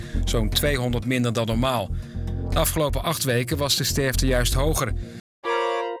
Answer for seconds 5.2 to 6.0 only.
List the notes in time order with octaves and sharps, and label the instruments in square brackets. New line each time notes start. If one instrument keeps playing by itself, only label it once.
[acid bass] F4 [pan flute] A#4 [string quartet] C5 A#5 B5 [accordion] C#5 D6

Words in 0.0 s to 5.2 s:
zo'n 200 minder dan normaal. De afgelopen acht weken was de sterfte juist hoger.